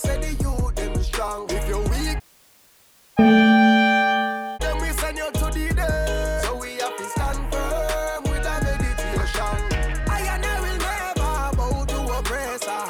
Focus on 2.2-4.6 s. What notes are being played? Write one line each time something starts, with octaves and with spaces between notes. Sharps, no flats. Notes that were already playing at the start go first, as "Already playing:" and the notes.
A3 D5 G5